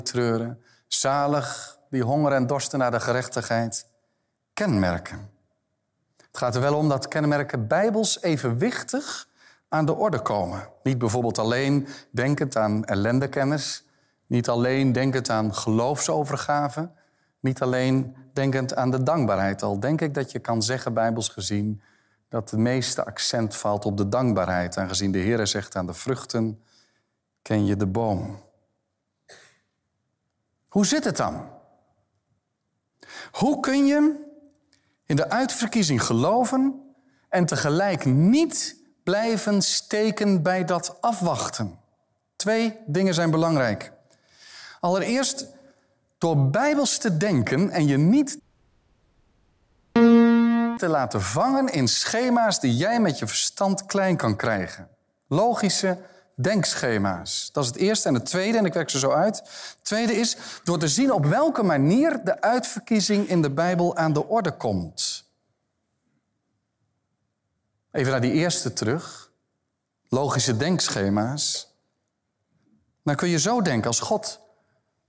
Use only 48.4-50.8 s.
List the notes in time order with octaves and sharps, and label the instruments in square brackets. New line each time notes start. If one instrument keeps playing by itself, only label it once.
[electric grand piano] A#3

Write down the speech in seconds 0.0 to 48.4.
treuren. Zalig die honger en dorsten naar de gerechtigheid. Kenmerken. Het gaat er wel om dat kenmerken bijbels evenwichtig aan de orde komen. Niet bijvoorbeeld alleen denkend aan ellendekennis. Niet alleen denkend aan geloofsovergave. Niet alleen denkend aan de dankbaarheid. Al denk ik dat je kan zeggen, bijbels gezien, dat het meeste accent valt op de dankbaarheid. Aangezien de Heer zegt aan de vruchten, ken je de boom. Hoe zit het dan? Hoe kun je in de uitverkiezing geloven en tegelijk niet blijven steken bij dat afwachten? Twee dingen zijn belangrijk. Allereerst door bijbels te denken en je niet